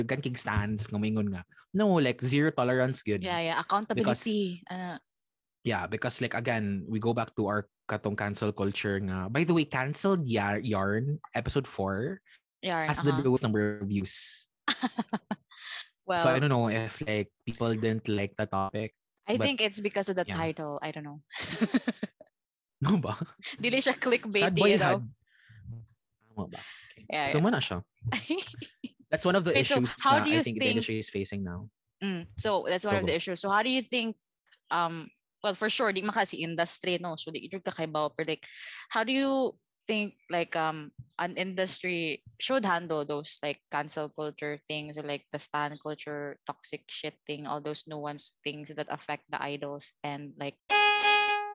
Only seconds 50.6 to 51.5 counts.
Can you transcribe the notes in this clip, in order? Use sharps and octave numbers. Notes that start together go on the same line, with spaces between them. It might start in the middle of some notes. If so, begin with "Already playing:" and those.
G#4
G#4